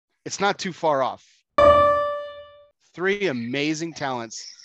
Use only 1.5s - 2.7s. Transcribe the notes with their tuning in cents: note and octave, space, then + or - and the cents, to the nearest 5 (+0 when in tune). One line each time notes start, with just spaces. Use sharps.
D5 -15